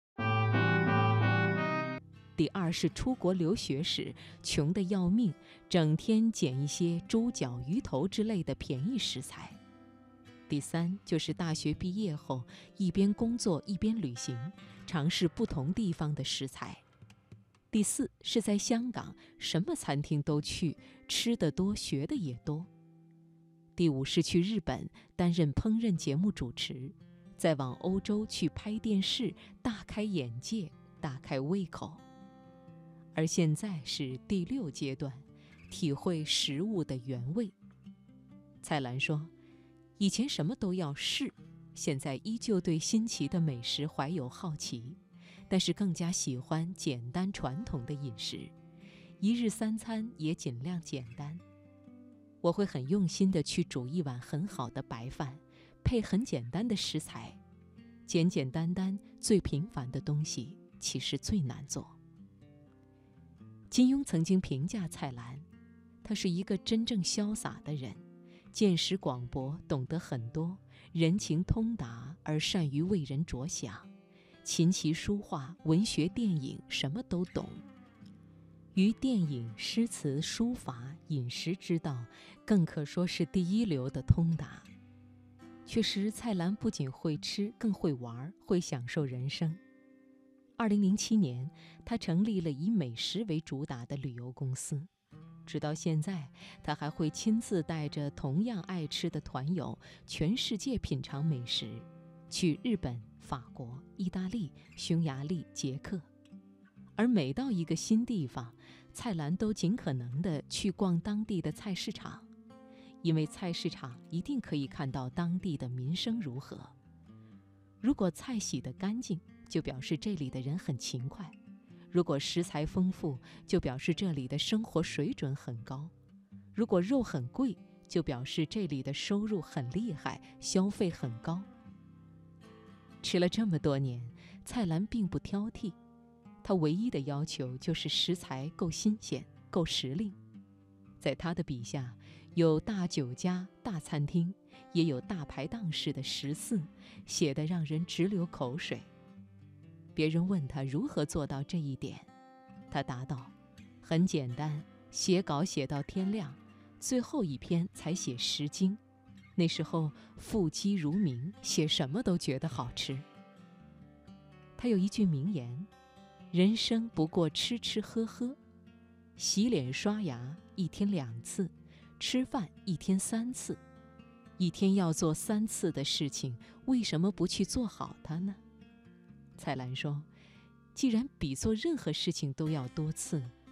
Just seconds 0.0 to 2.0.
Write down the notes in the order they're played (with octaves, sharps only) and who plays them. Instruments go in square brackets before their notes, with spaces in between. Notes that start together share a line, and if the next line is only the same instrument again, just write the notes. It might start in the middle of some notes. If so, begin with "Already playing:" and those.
[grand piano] A2 [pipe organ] G4
[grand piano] E3 G3 C4 [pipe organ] F#4
[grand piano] A2 [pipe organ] G4
[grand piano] E3 G3 C4 [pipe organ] F#4
[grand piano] C3 [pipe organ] D#4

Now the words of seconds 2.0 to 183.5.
第二是出国留学时穷得要命，整天捡一些猪脚、鱼头之类的便宜食材；第三就是大学毕业后一边工作一边旅行，尝试不同地方的食材。第四是在香港，什么餐厅都去，吃的多，学的也多。第五是去日本担任烹饪节目主持，再往欧洲去拍电视，大开眼界，大开胃口。而现在是第六阶段，体会食物的原味。蔡澜说：“以前什么都要试，现在依旧对新奇的美食怀有好奇，但是更加喜欢简单传统的饮食，一日三餐也尽量简单。我会很用心的去煮一碗很好的白饭，配很简单的食材，简简单单、最平凡的东西，其实最难做。”金庸曾经评价蔡澜，他是一个真正潇洒的人。见识广博，懂得很多，人情通达而善于为人着想，琴棋书画、文学、电影什么都懂。于电影、诗词、书法、饮食之道，更可说是第一流的通达。确实，蔡澜不仅会吃，更会玩，会享受人生。二零零七年，他成立了以美食为主打的旅游公司。直到现在，他还会亲自带着同样爱吃的团友，全世界品尝美食，去日本、法国、意大利、匈牙利、捷克。而每到一个新地方，蔡澜都尽可能的去逛当地的菜市场，因为菜市场一定可以看到当地的民生如何。如果菜洗得干净，就表示这里的人很勤快。如果食材丰富，就表示这里的生活水准很高；如果肉很贵，就表示这里的收入很厉害，消费很高。吃了这么多年，蔡澜并不挑剔，他唯一的要求就是食材够新鲜、够时令。在他的笔下，有大酒家、大餐厅，也有大排档式的食肆，写得让人直流口水。别人问他如何做到这一点，他答道：“很简单，写稿写到天亮，最后一篇才写十斤。那时候腹肌如鸣，写什么都觉得好吃。”他有一句名言：“人生不过吃吃喝喝，洗脸刷牙一天两次，吃饭一天三次，一天要做三次的事情，为什么不去做好它呢？”蔡澜说：“既然比做任何事情都要多次，